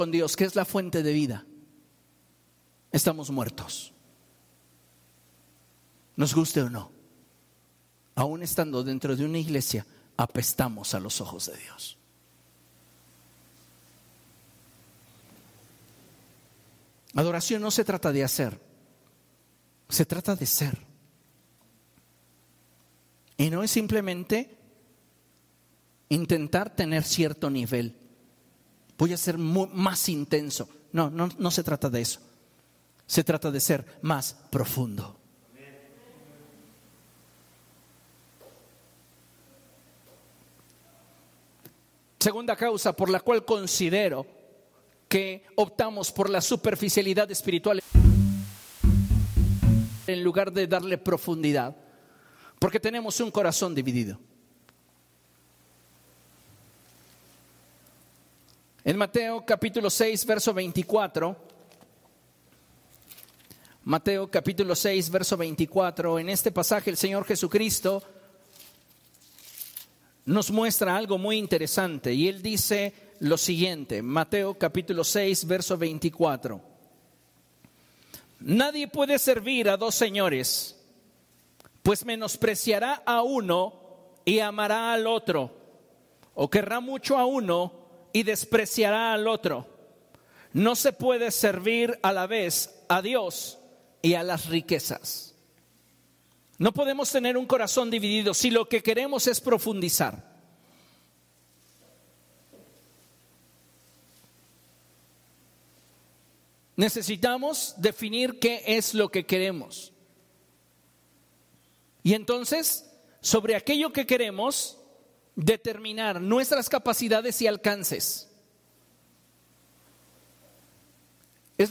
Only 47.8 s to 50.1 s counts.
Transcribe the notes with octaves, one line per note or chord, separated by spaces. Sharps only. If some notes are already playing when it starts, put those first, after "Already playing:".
G#2
G2
G2
G#2
G2
A2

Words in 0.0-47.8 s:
con Dios, que es la fuente de vida, estamos muertos. Nos guste o no. Aún estando dentro de una iglesia, apestamos a los ojos de Dios. Adoración no se trata de hacer, se trata de ser. Y no es simplemente intentar tener cierto nivel voy a ser más intenso. No, no, no se trata de eso. Se trata de ser más profundo. Segunda causa por la cual considero que optamos por la superficialidad espiritual